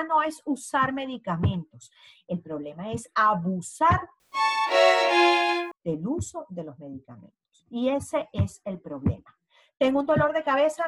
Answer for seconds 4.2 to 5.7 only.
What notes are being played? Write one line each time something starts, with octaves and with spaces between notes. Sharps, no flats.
A5 C#6
F#4 A#4 C#5 E5
F4 G#5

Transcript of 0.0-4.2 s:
no es usar medicamentos, el problema es abusar